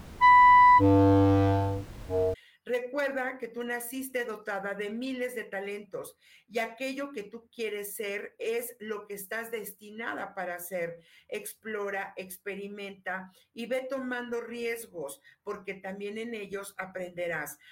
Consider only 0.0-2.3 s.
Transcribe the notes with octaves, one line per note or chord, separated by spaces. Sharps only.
B5
G2
F#2